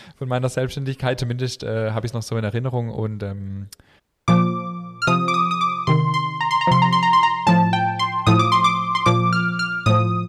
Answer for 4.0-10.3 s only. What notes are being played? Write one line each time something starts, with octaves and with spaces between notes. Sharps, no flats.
A#2 F3 D6
F6
C3 F3 D#6
D6
D#6
D#6
D6
C3 D#3 C6
C6
A#5
C6
A#5
C3 F3 C6
A#5
C6
A#5
C6
A#5
A2 F3 A5
G5
C6
A2 F3 D#6
D6
C6
D6
C6
A#2 F3 D6
F6
F6
A2 F3 D#6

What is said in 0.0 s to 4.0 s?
von meiner Selbstständigkeit, zumindest äh, habe ich es noch so in Erinnerung und ähm,